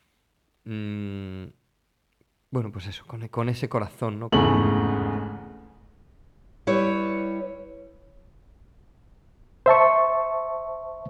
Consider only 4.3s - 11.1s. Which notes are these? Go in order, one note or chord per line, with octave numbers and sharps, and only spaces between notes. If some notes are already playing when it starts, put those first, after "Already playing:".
F1 E2 G#2 C#3 A3 F#7
G3 E4 B4 C#5
C5 E5 A5 C#6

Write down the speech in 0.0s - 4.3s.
Mm, bueno, pues eso, con, ese corazón, ¿no?